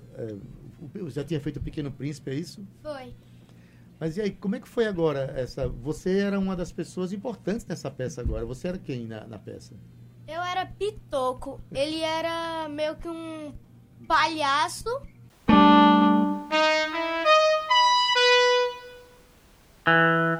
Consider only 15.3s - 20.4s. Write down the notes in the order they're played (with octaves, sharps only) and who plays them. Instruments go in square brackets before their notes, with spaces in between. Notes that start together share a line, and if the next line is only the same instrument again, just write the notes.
[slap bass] G3 A3 [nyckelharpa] D4
[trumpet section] D#4
E4
D#5
B5
B4
[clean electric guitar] E3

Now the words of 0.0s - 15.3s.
é, já tinha feito o Pequeno Príncipe, é isso? Foi. Mas e aí, como é que foi agora essa? Você era uma das pessoas importantes nessa peça agora. Você era quem na, na peça? Eu era Pitoco. Ele era meio que um palhaço